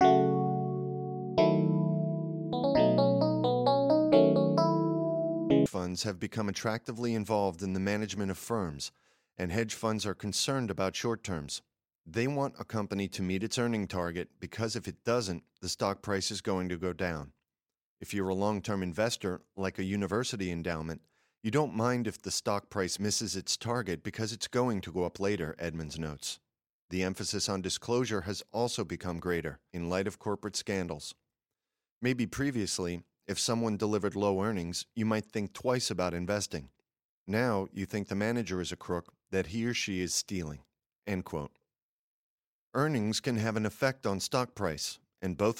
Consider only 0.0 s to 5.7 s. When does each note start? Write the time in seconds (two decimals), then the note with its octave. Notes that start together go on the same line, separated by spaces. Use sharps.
0.01 C#3 F#3 A3 F#4
1.38 D#3 F#3 A3 E4
2.53 B3
2.64 C#4
2.75 B2 F#3 A3 D#4
2.98 C#4
3.21 D#4
3.44 B3
3.66 C#4
3.90 D#4
4.12 D#3 F#3 A3 C#4
4.36 C#4
4.58 E4
5.50 C#3 E3 G#3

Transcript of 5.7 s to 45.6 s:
funds have become attractively involved in the management of firms and hedge funds are concerned about short terms. They want a company to meet its earning target because if it doesn't, the stock price is going to go down. If you're a long term investor, like a university endowment, you don't mind if the stock price misses its target because it's going to go up later, Edmans notes. The emphasis on disclosure has also become greater in light of corporate scandals. Maybe previously, if someone delivered low earnings, you might think twice about investing. Now you think the manager is a crook, that he or she is stealing. End quote. Earnings can have an effect on stock price, and both